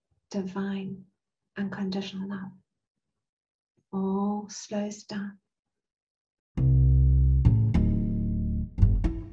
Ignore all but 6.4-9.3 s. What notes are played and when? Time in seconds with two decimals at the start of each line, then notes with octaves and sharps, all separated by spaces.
6.57 C2
7.45 A2 C#3
7.74 D1 D#3
8.78 F#1 G#2
9.04 E4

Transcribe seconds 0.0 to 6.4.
divine unconditional love. All slows down,